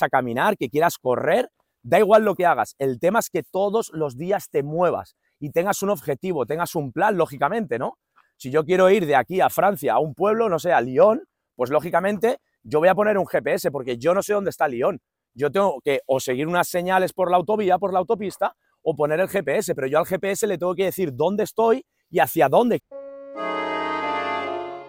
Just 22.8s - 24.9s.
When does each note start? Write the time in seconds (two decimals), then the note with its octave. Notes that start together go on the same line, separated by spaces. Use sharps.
22.92 C#4
23.36 F#2 A3 D#4 G#4
24.03 D4 F4
24.42 C#3 F4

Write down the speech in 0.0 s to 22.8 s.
a caminar, que quieras correr, da igual lo que hagas. El tema es que todos los días te muevas y tengas un objetivo, tengas un plan, lógicamente, ¿no? Si yo quiero ir de aquí a Francia, a un pueblo, no sé, a Lyon, pues lógicamente yo voy a poner un GPS porque yo no sé dónde está Lyon. Yo tengo que o seguir unas señales por la autovía, por la autopista, o poner el GPS, pero yo al GPS le tengo que decir dónde estoy y hacia dónde